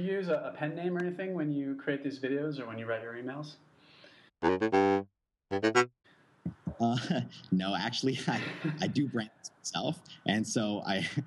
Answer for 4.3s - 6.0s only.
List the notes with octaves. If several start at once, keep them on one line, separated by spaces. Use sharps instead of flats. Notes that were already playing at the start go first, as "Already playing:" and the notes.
E2
F#2
A2
G2
G2
A2
B2